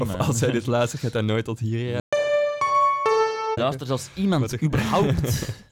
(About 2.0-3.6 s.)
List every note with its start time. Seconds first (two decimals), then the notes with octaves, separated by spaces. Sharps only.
2.13 D5
2.61 C#6
3.06 A4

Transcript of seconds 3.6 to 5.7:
Luistert als iemand überhaupt